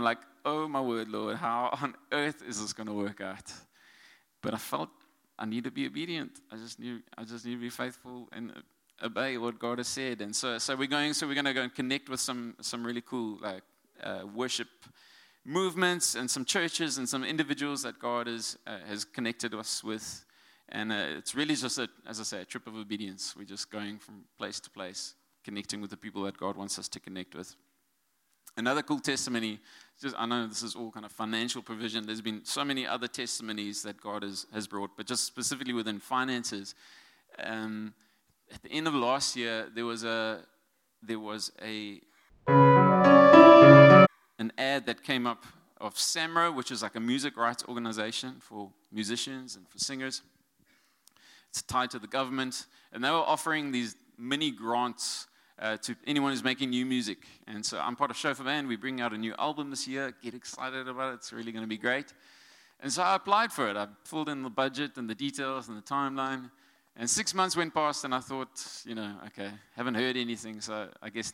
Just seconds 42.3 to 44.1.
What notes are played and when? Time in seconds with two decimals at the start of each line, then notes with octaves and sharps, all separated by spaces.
42.48 C#3 B4
42.76 F#3
42.90 D5
43.04 C#4
43.33 E4
43.61 C#3
43.90 F#3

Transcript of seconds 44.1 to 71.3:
an ad that came up of SAMRO, which is like a music rights organization for musicians and for singers. It's tied to the government, and they were offering these mini grants uh, to anyone who's making new music. And so I'm part of Shofar Band. We bring out a new album this year. Get excited about it. It's really going to be great. And so I applied for it. I filled in the budget and the details and the timeline. And six months went past, and I thought, you know, okay, haven't heard anything, so I guess